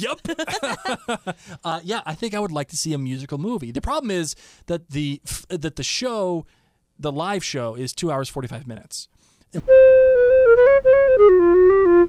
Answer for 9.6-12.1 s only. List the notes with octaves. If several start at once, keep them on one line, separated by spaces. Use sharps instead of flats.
C5
B4
C5
A#4
B4
C#5
C5
C#5
C5
G#4
F#4
F4
F#4
G4
F4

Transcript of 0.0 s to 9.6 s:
Yep. uh, yeah, I think I would like to see a musical movie. The problem is that the that the show, the live show, is two hours forty five minutes. A